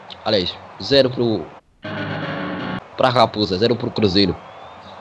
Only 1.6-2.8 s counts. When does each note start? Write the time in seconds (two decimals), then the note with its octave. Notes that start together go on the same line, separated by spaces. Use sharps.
1.84 G#2 D#3 G3 D#4
1.97 D4
2.10 C#4
2.22 F2 D3 F#3 C#4
2.59 B2 F#3 C4